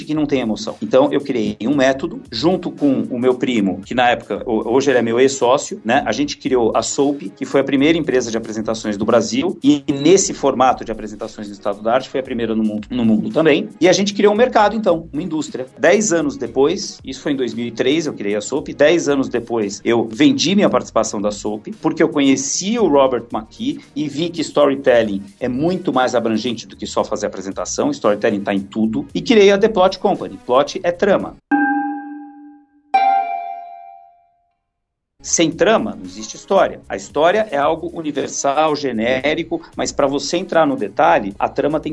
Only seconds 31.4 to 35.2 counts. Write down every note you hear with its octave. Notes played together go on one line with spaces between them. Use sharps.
D4
F5 G5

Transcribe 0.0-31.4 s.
que não tem emoção. Então eu criei um método junto com o meu primo, que na época, hoje ele é meu ex-sócio, né? A gente criou a Soap, que foi a primeira empresa de apresentações do Brasil e nesse formato de apresentações do estado da arte, foi a primeira no mundo, no mundo também. E a gente criou um mercado, então, uma indústria. Dez anos depois, isso foi em 2003, eu criei a Soap. Dez anos depois, eu vendi minha participação da Soap, porque eu conheci o Robert McKee e vi que storytelling é muito mais abrangente do que só fazer apresentação. Storytelling está em tudo. E criei a The Plot Company. Plot é trama.